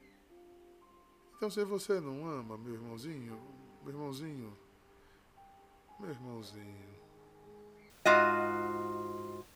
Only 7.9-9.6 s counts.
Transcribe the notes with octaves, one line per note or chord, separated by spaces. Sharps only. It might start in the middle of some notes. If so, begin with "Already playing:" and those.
G#2 F4 F#4 D#5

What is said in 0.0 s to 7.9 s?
Então, se você não ama, meu irmãozinho, meu irmãozinho, meu irmãozinho,